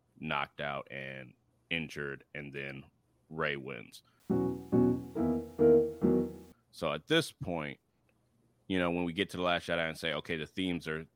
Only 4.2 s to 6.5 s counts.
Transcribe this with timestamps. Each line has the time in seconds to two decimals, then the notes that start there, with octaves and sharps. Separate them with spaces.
4.30 E2 B2 F#3 C#4 F#4
4.72 E2 B2 F#3 C#4 F#4
5.15 E2 D#3 A#3 E4 A#4
5.58 E2 D#3 A#3 E4 A#4
6.01 E2 D#3 F#3